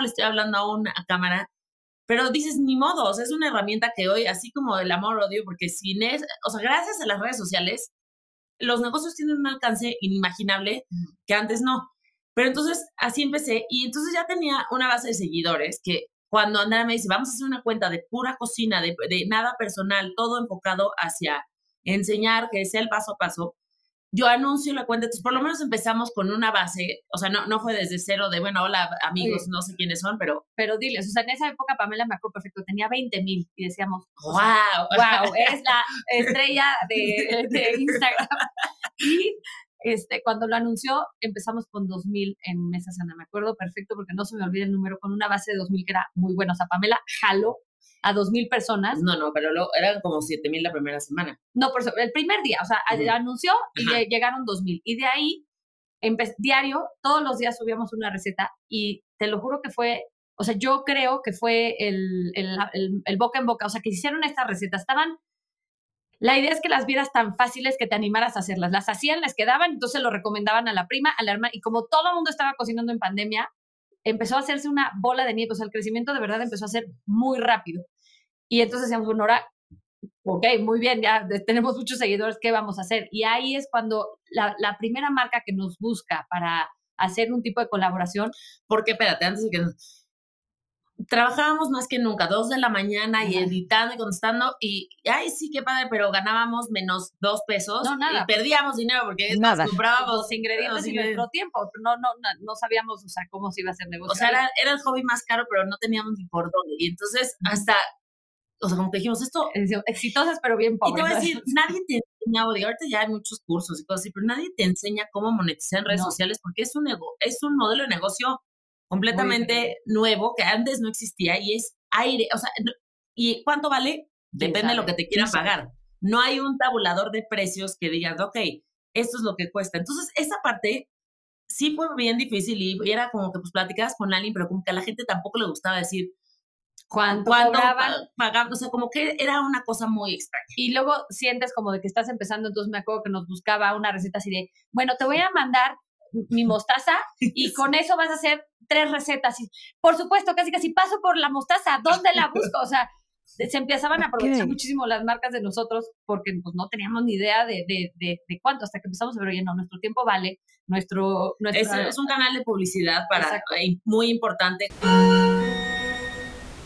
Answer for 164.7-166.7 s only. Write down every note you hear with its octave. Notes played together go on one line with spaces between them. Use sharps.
F#3 A#4 F6 F#6
B3 A#6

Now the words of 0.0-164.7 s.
le estoy hablando a una cámara? Pero dices, ni modo, o sea, es una herramienta que hoy, así como el amor-odio, porque sin es, o sea, gracias a las redes sociales, los negocios tienen un alcance inimaginable que antes no. Pero entonces así empecé y entonces ya tenía una base de seguidores que cuando Andrea me dice, vamos a hacer una cuenta de pura cocina, de, nada personal, todo enfocado hacia enseñar, que sea el paso a paso, yo anuncio la cuenta, entonces por lo menos empezamos con una base, o sea, no, no fue desde cero de, bueno, hola amigos, no sé quiénes son, pero... Pero diles, o sea, en esa época Pamela me acuerdo perfecto, tenía 20 mil y decíamos, wow, wow, es la estrella de, de Instagram. Y este, cuando lo anunció, empezamos con 2.000 en Mesa Sana. Me acuerdo perfecto porque no se me olvida el número, con una base de 2.000 que era muy buena. O sea, Pamela jaló a 2.000 personas. No, no, pero lo, eran como 7.000 la primera semana. No, por eso, el primer día, o sea, anunció y llegaron 2.000. Y de ahí, diario, todos los días subíamos una receta y te lo juro que fue, o sea, yo creo que fue el, el, el boca en boca, o sea, que hicieron estas recetas, estaban la idea es que las vieras tan fáciles que te animaras a hacerlas. Las hacían, les quedaban, entonces lo recomendaban a la prima, a la hermana, y como todo el mundo estaba cocinando en pandemia, empezó a hacerse una bola de nieve, o sea, el crecimiento de verdad empezó a ser muy rápido. Y entonces decíamos, bueno, ahora, ok, muy bien, ya tenemos muchos seguidores, ¿qué vamos a hacer? Y ahí es cuando la, la primera marca que nos busca para hacer un tipo de colaboración. Porque, espérate, antes de que trabajábamos más que nunca, dos de la mañana y editando y contestando y, ay, sí, qué padre, pero ganábamos menos dos pesos no, nada. y perdíamos dinero porque nada. comprábamos los ingredientes y nuestro tiempo. No, no, no, sabíamos, o sea, cómo se iba a hacer negocio. O sea, era, era, el hobby más caro, pero no teníamos ni por dónde. Y entonces, hasta, o sea, como que dijimos, esto... Exitosas, pero bien pobres. Y te voy a decir, nadie te enseña, ahorita ya hay muchos cursos y cosas así, pero nadie te enseña cómo monetizar en redes sociales porque es un, es un modelo de negocio completamente nuevo que antes no existía y es aire, o sea, ¿y cuánto vale? Depende de lo que te quieran pagar. No hay un tabulador de precios que digan, ok, esto es lo que cuesta. Entonces, esa parte sí fue bien difícil y era como que pues platicabas con alguien, pero como que a la gente tampoco le gustaba decir cuánto, pagaban. pagaban, o sea, como que era una cosa muy extraña. Y luego sientes como de que estás empezando, entonces me acuerdo que nos buscaba una receta así de, bueno, te voy a mandar mi mostaza y con eso vas a hacer tres recetas. Y, por supuesto, casi casi paso por la mostaza, ¿dónde la busco? O sea, se empezaban a aprovechar muchísimo las marcas de nosotros porque pues, no teníamos ni idea de, de, de, cuánto, hasta que empezamos a ver, oye, no, nuestro tiempo vale, nuestro... nuestro es, un canal de publicidad para muy importante